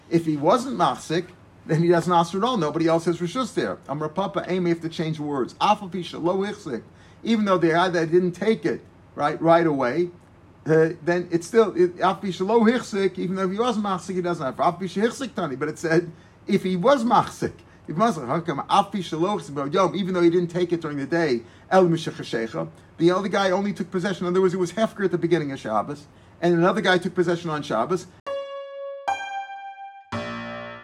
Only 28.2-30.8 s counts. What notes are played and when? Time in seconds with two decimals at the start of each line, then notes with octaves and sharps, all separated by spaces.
28.27 C#5
29.08 G5
30.12 A#1